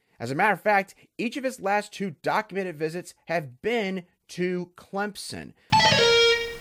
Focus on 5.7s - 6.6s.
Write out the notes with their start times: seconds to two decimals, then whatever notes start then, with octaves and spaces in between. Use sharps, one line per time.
5.73 A5
5.80 E5
5.86 D#5
5.92 C#5
5.99 A#4